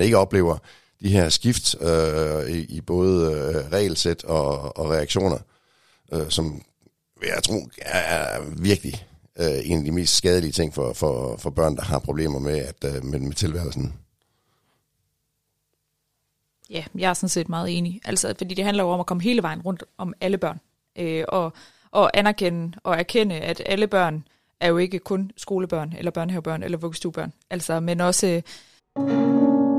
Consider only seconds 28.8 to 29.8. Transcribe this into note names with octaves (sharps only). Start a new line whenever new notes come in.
C#4
A#3
C#4
D4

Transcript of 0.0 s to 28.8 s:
ikke oplever de her skift øh, i, i både øh, regelsæt og, og reaktioner, øh, som jeg tror er virkelig øh, en af de mest skadelige ting for, for, for børn, der har problemer med, at, øh, med, med tilværelsen. Ja, jeg er sådan set meget enig. Altså, fordi det handler jo om at komme hele vejen rundt om alle børn. Øh, og, og anerkende og erkende, at alle børn er jo ikke kun skolebørn, eller børnehavebørn, eller vuggestuebørn. Altså, men også,